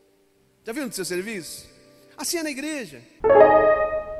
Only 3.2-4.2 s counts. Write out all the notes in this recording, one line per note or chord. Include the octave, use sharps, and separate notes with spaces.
A4
C#5
G#4
D#5